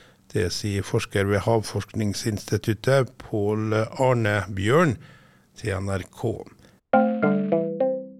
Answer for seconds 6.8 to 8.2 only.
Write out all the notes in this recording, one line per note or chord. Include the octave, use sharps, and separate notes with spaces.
A3 C4
D3 G3
E3
C4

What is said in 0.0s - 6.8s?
Det sier forsker ved Havforskningsinstituttet Pål Arne Bjørn til NRK.